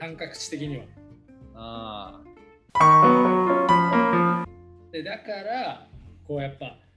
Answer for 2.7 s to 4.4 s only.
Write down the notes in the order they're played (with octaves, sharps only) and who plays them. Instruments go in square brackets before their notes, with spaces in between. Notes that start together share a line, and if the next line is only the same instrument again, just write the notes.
[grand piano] B5
D#3 C#6
F#3 B3
F#3
C#4 F4
F3 B5
A#3 C#4
F3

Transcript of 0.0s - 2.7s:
感覚値的にはああ。